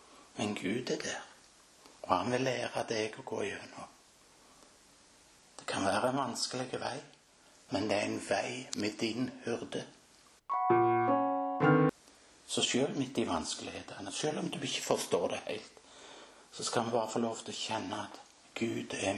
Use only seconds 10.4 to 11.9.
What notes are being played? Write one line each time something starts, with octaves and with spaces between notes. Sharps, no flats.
F#5 B5 C#6
A#2
C#4
D3 D#3 C4 B4 G5 F6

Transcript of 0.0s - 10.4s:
Men Gud er der, og han vil lære deg å gå gjennom. Det kan være en vanskelig vei, men det er en vei med din hyrde.